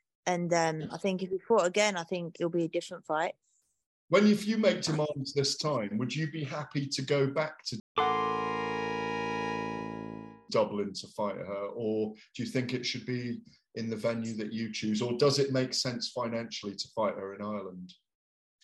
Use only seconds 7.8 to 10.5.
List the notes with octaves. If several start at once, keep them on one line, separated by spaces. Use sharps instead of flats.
A1 A4 A#4 F#5 G#5 B5 C6 D6